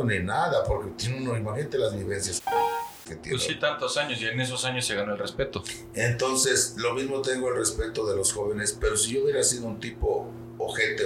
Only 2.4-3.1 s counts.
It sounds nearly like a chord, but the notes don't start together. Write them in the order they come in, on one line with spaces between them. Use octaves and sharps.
G5 A#4 G#5 A#5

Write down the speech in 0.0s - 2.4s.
ni nada, porque tiene uno, imagínate las vivencias